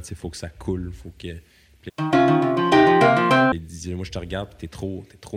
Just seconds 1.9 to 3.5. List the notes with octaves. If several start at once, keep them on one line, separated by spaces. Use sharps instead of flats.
D#3
C3 C#4 F4
D#3
C3
F3
C3 D#4 G4
F3
C3 A#3
F3
C3 C4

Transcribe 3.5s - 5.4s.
là, il disait, moi, je te regarde, puis t'es trop, t'es trop